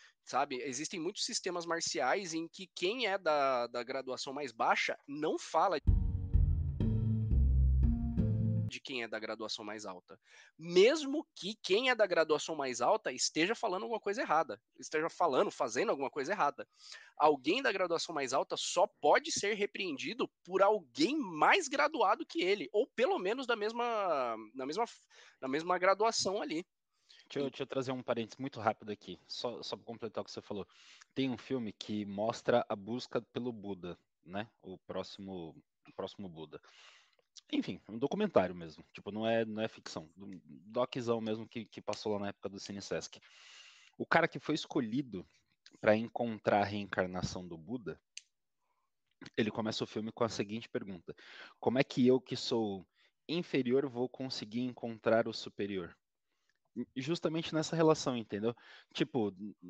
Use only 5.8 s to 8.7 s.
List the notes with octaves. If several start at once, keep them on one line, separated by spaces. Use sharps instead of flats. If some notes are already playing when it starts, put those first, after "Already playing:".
F#2
E2 C#3
A2
C2
A#3
A2 F3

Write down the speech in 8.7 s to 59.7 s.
de quem é da graduação mais alta. Mesmo que quem é da graduação mais alta esteja falando alguma coisa errada, esteja falando, fazendo alguma coisa errada. Alguém da graduação mais alta só pode ser repreendido por alguém mais graduado que ele, ou pelo menos da mesma, na mesma, na mesma graduação ali. Deixa eu, deixa eu, trazer um parênteses muito rápido aqui, só, só para completar o que você falou. Tem um filme que mostra a busca pelo Buda, né? O próximo, o próximo Buda. Enfim, um documentário mesmo. Tipo, não é, não é ficção. Doczão mesmo que, que passou lá na época do Cine Sesc. O cara que foi escolhido para encontrar a reencarnação do Buda, ele começa o filme com a seguinte pergunta: Como é que eu, que sou inferior, vou conseguir encontrar o superior? Justamente nessa relação, entendeu? Tipo,